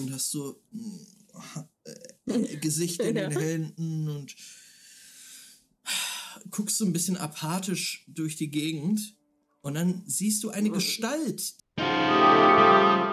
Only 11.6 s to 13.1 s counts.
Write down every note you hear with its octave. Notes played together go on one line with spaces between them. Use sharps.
C#3 F3 D#4 F4 F#4
A3 G4 D#6
G3